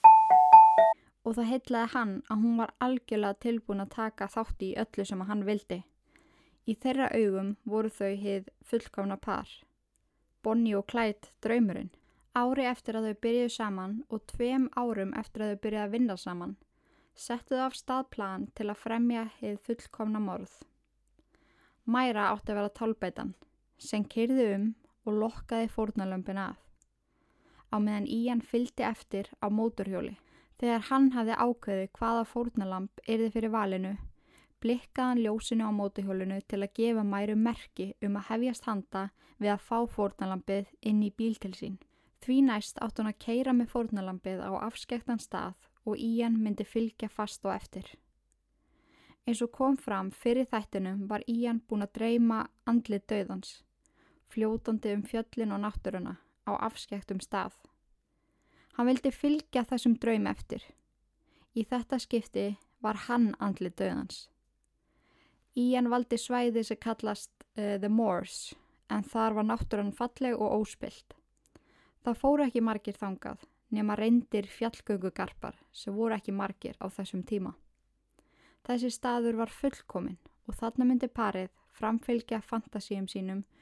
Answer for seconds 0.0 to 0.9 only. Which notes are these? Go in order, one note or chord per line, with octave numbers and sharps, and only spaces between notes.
A5
F#5
A5
E5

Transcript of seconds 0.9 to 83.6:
og það heitlaði hann að hún var algjörlega tilbúin að taka þátti í öllu sem hann vildi. Í þeirra augum voru þau hið fullkána par. Bonnie og Clyde draumurinn. Ári eftir að þau byrjuðu saman og tveim árum eftir að þau byrjuðu að vinna saman settuðu af staðplan til að fremja hið fullkomna morð. Mæra átti að vera tálbeitan sem kyrði um og lokkaði fórnalömpin að. Á meðan Ían fyldi eftir á móturhjóli. Þegar hann hafði ákveði hvaða fórnalamp erði fyrir valinu blikkaðan ljósinu á mótuhjólunu til að gefa mæru merki um að hefjast handa við að fá fórnalampið inn í bíl til sín. Því næst átt hún að keira með fórnalampið á afskektan stað og Ían myndi fylgja fast og eftir. Eins og kom fram fyrir þættinum var Ían búin að dreyma andlið döðans, fljótandi um fjöllin og náttúruna á afskektum stað. Hann vildi fylgja þessum draum eftir. Í þetta skipti var hann andlið döðans. Ían valdi svæði sem kallast uh, The Moors en þar var náttúrann falleg og óspilt. Það fóru ekki margir þangað nema reyndir fjallgöngugarpar sem voru ekki margir á þessum tíma. Þessi staður var fullkomin og þarna myndi parið framfylgja fantasíum sínum